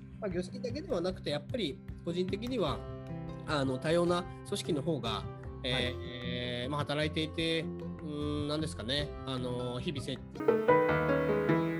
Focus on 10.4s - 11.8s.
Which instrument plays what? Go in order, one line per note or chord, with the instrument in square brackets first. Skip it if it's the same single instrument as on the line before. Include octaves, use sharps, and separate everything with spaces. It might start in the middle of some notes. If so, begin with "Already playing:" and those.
Already playing: [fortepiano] C#3 D#4
[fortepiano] A3 [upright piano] A4
[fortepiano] D#3 [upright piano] B4
[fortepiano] D#2
C#4
G#3
E3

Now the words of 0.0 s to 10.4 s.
まあ、業績だけではなくて、やっぱり個人的にはあの多様な組織の方が、えー、はい。えー、まあ、働いていて、うんなんですかね、あの日々刺